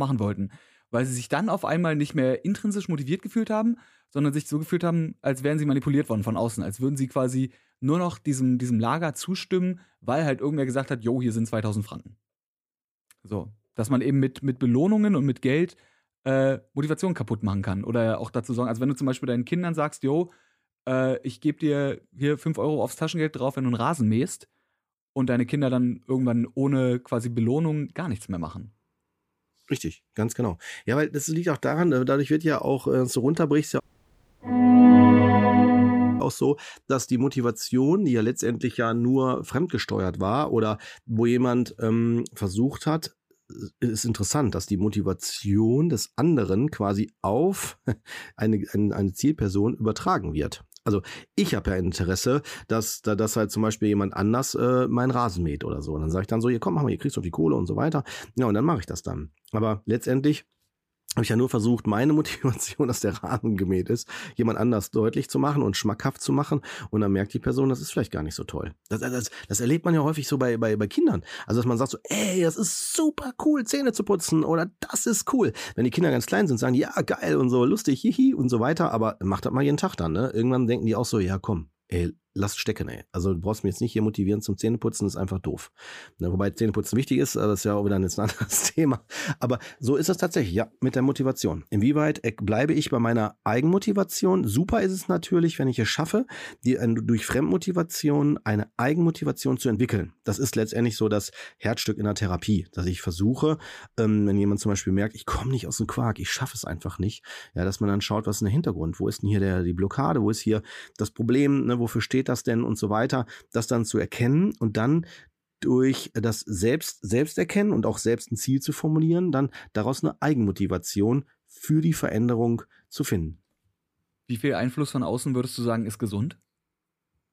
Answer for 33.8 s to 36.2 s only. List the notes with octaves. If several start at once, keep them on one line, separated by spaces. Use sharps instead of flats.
G#2 B3